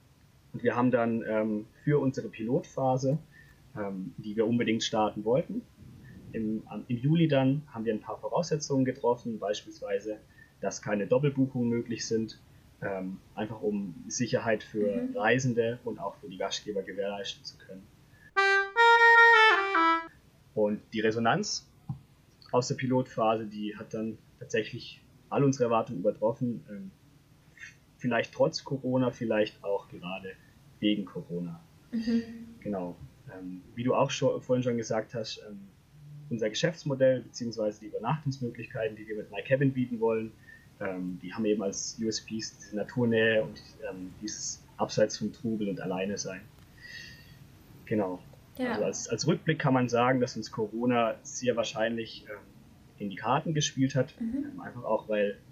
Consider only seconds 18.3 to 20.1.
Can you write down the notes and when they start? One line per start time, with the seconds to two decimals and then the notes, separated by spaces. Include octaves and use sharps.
18.37 G4
18.77 A#4
18.97 A#4
19.17 A#4
19.36 A4
19.51 F4
19.56 G4
19.75 E4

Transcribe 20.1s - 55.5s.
Und die Resonanz aus der Pilotphase, die hat dann tatsächlich all unsere Erwartungen übertroffen. Ähm, vielleicht trotz Corona, vielleicht auch gerade wegen Corona. Mhm. Genau. Ähm, wie du auch schon, vorhin schon gesagt hast, ähm, unser Geschäftsmodell bzw. die Übernachtungsmöglichkeiten, die wir mit MyCabin bieten wollen, ähm, die haben eben als USPs diese Naturnähe und ähm, dieses Abseits vom Trubel und Alleine sein. Genau. Ja. Also als, als, Rückblick kann man sagen, dass uns Corona sehr wahrscheinlich ähm, in die Karten gespielt hat. Mhm. Ähm, einfach auch, weil,